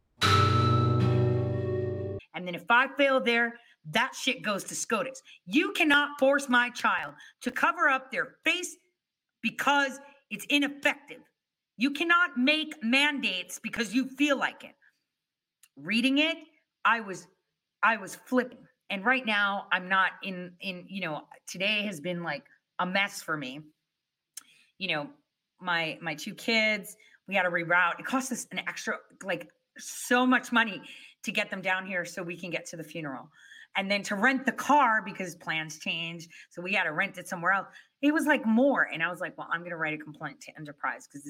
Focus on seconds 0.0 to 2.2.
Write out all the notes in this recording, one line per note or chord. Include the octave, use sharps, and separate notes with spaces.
D#1 G2 B2 A#3 E6
G3 F#4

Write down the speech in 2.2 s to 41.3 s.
And then if I fail there, that shit goes to SCOTUS. You cannot force my child to cover up their face because it's ineffective. You cannot make mandates because you feel like it. Reading it, I was I was flipping. And right now I'm not in in you know, today has been like a mess for me. you know, my my two kids, we had to reroute. It cost us an extra like so much money to get them down here so we can get to the funeral. And then to rent the car because plans change. So we had to rent it somewhere else. It was like more. And I was like, well, I'm going to write a complaint to Enterprise because this